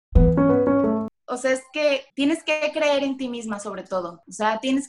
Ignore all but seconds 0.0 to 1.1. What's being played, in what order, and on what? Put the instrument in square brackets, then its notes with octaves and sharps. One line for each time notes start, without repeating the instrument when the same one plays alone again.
[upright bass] E3 [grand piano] B3
[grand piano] C#4
B3
C#4
A3